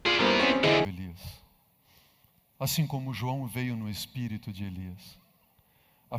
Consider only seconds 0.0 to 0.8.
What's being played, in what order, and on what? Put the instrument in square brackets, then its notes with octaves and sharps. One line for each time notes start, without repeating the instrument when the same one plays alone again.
[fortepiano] F4 [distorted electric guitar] G#4 D5
[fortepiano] G2 A#3 C5 [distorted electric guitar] E3 B3
[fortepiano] C4 C#4
[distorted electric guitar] E2 D3 [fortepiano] E4 G#4 D#5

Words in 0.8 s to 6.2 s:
Elias. Assim como João veio no espírito de Elias, a